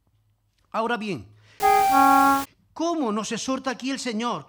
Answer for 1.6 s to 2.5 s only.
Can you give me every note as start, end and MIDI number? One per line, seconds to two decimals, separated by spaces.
1.62 1.80 68
1.62 2.25 79
1.90 2.39 61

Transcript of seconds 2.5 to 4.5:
¿cómo nos exhorta aquí el Señor?